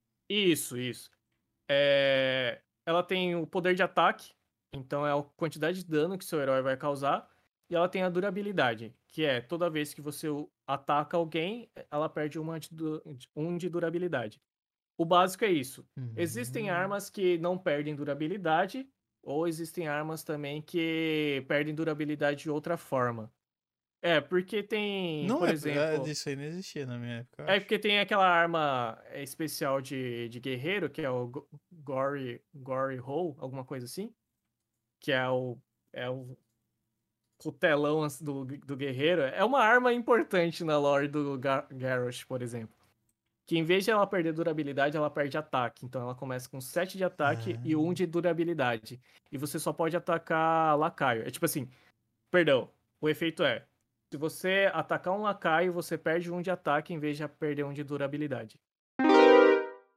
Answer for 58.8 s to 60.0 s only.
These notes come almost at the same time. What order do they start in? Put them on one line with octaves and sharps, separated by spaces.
C4 D#4 G4 A#4 B4